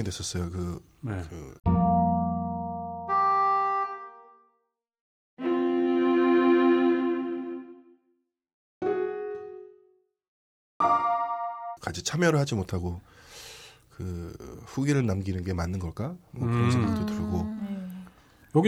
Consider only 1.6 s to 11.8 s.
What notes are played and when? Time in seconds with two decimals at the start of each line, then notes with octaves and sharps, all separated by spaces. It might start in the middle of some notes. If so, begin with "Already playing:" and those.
1.66 F2 F3 G3 A#3
3.08 G4
5.39 C4 F4
8.82 F#4 G#4
10.80 F5 A#5 D6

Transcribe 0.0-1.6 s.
됐었어요. 그, 네. 그